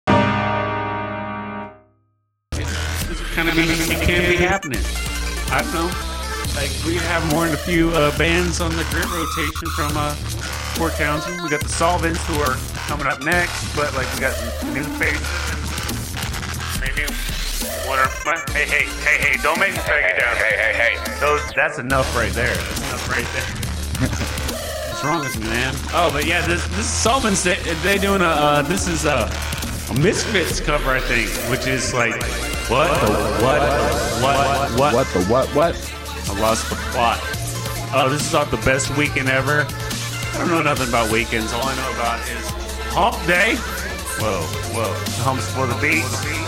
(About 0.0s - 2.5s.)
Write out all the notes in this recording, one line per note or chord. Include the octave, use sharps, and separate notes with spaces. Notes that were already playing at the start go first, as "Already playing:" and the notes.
C2 G#2 D5